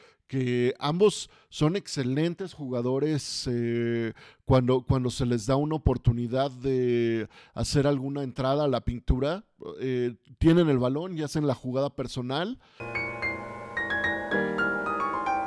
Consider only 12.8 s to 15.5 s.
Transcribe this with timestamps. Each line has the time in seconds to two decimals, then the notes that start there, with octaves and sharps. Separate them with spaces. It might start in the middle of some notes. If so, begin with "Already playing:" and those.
Already playing: A#2 D#7
12.95 C#7
13.22 C7
13.77 A#6
13.90 G#6
14.04 A#6
14.31 D#3 G3 A#3 G#6
14.58 F6
14.86 D#6
15.00 C#6
15.13 C6
15.26 G5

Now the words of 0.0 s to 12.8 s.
que ambos son excelentes jugadores eh, cuando, cuando se les da una oportunidad de hacer alguna entrada a la pintura. eh, tienen el balón y hacen la jugada personal